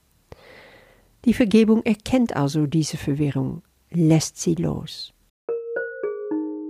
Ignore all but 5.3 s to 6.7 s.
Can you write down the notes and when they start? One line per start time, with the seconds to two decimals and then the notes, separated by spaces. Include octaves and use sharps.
5.49 A#4
5.76 C5
6.03 G#4
6.31 D#4